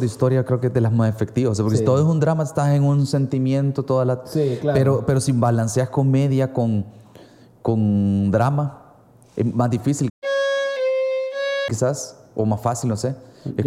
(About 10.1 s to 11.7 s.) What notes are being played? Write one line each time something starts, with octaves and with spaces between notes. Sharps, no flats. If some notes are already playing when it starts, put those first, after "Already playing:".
C#5
C5
C#5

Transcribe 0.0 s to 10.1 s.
de historia, creo que es de las más efectivas. O sea, porque Sí. si todo es un drama, estás en un sentimiento, toda la. Sí, claro. Pero, pero si balanceas comedia con, con drama, más difícil